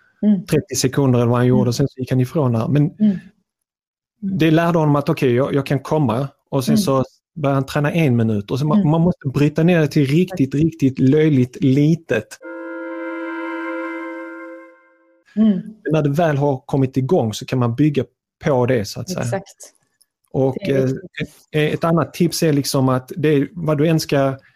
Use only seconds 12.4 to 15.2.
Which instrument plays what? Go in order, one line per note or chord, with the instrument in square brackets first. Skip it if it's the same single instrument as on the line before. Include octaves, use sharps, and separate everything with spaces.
[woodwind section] D#4 E4 A#4 C5